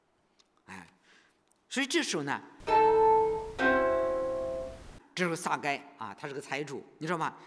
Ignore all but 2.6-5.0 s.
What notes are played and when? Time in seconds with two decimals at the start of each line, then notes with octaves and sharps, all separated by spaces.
2.67 E2 D#4 A4 A5
3.59 C4 C#4 E4 F#4 C5